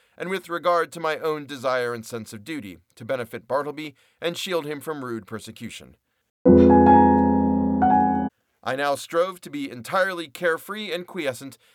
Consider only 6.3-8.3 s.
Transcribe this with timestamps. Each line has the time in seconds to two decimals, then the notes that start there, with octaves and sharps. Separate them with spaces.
6.45 F2 F3 G#3 B4
6.70 G#5
6.86 G#5
6.93 A#5
7.82 F#5
7.90 G#5